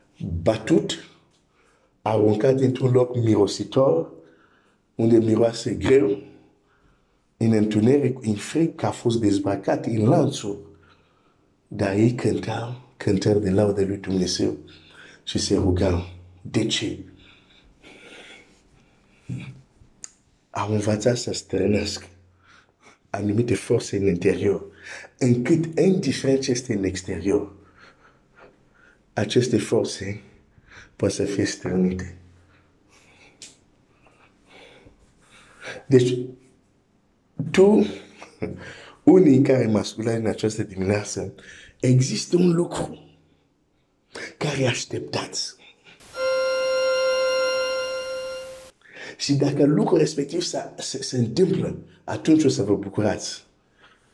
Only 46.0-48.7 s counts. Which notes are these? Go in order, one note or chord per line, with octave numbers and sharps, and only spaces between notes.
C5 F6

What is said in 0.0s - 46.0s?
batut, aruncat într-un loc mirositor, unde miroase greu, în întuneric, în frig, că a fost dezbrăcat în lanțuri. Dar ei cântau cântări de laudă lui Dumnezeu și se rugau. De ce? Au învățat să strănească anumite forțe în interior încât, indiferent ce este în exterior, aceste forțe pot să fie strănite. Deci, tu, unii care mă ascultă în această dimineață, există un lucru care așteptați.